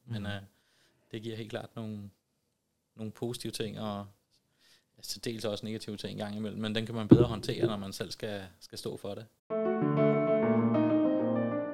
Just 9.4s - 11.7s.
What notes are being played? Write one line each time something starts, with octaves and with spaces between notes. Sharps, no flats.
A3
F#4
D3
A3
A3
A3
A#2
A#2
D#4
D#4
C4
A#2
D5
D4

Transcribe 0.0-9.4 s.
Mm. Men Mhm. øh, det giver helt klart nogle, nogle positive ting, og altså, dels også negative ting en gang imellem, men den kan man bedre håndtere, når man selv skal, skal stå for det.